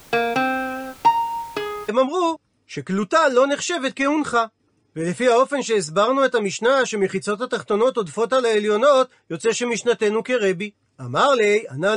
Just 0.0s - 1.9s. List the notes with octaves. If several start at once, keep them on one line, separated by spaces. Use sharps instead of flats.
A#3
C4
A#5
G#4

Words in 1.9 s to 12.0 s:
הם אמרו שקלוטה לא נחשבת כהונחה. ולפי האופן שהסברנו את המשנה שמחיצות התחתונות עודפות על העליונות, יוצא שמשנתנו כרבי. אמר לי, ענה